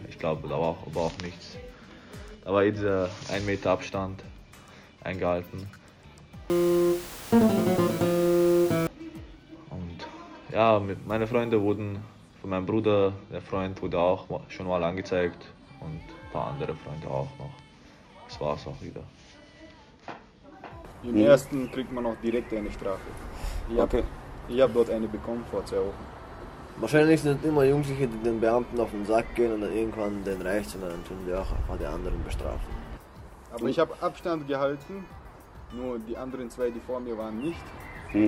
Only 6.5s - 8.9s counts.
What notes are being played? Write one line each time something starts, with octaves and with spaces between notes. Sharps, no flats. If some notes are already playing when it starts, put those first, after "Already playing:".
Already playing: F3
A#3
A3
G3
F3
F#3
F3
E3
F3
E3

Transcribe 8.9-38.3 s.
Und ja, mit, meine Freunde wurden von meinem Bruder, der Freund wurde auch schon mal angezeigt und ein paar andere Freunde auch noch. Das war es auch wieder. Im ersten kriegt man auch direkt eine Strafe. Ich habe hab dort eine bekommen vor zwei Wochen. Wahrscheinlich sind immer Jugendliche, die den Beamten auf den Sack gehen und dann irgendwann den reicht und dann tun die auch einfach die anderen bestrafen. Aber ich habe Abstand gehalten, nur die anderen zwei, die vor mir waren, nicht. Mhm.